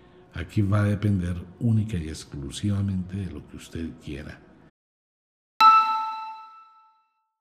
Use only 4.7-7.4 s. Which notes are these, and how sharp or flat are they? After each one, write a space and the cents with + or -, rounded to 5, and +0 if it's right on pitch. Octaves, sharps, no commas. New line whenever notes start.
A5 +0 E6 +0